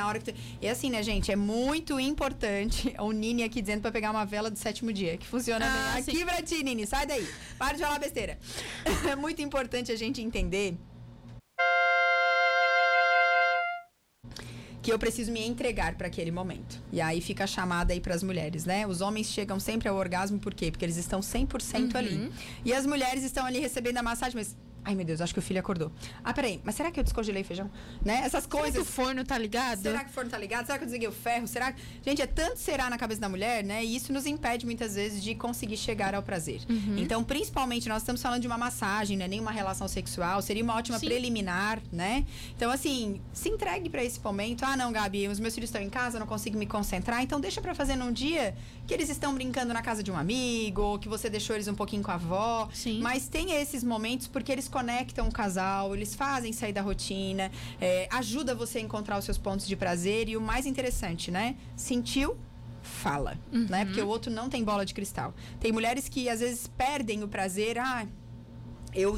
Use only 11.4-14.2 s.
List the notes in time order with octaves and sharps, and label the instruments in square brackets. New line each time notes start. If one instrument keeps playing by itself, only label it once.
[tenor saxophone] C5 [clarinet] F5